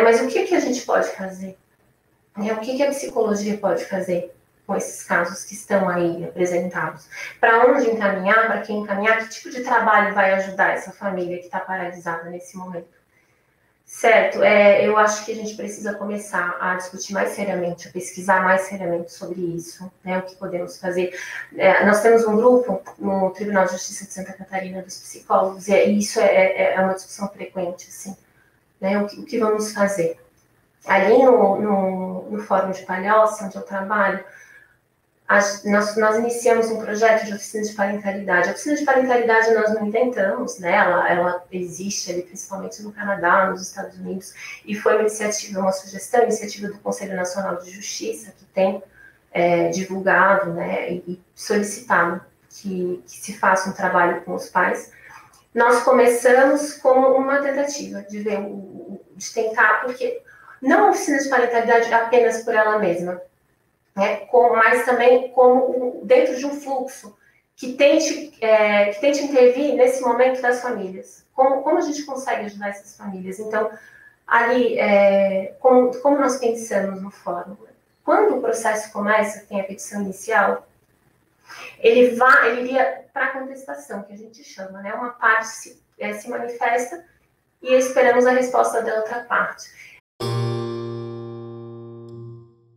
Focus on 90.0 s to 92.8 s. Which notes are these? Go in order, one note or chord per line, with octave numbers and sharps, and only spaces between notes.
A#2 G4 C#6 D6